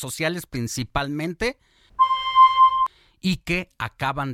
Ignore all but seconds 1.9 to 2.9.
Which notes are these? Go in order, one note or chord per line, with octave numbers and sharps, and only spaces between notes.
C6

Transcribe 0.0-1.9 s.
sociales principalmente